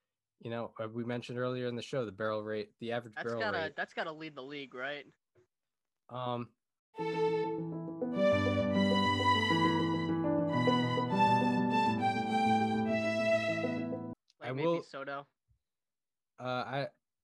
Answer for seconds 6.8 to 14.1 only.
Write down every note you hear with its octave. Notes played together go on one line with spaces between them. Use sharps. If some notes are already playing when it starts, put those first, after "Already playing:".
E3 A4
E3
E3
E3
E3
E4
E3
B3
G3 D5
G2
B3
G2
G3 B5
B3
G2
B3
A3
E3
E3
E3
E3
E3
D4
E3
B2 B5
B3
B2
B3
G3 A5
B2
B3
G3
A3 A5
A2
A2 G5
A2
A3 G5
A2
G4
A2
A2 E5
E4
A2
A2
E3
B3
E4
B3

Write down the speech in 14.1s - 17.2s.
Like I maybe will- Soto. uh, I